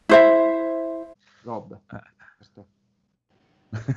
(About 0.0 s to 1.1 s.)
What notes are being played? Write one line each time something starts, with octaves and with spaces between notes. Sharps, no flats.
E4 C5 E5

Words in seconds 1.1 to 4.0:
Rob. Eh.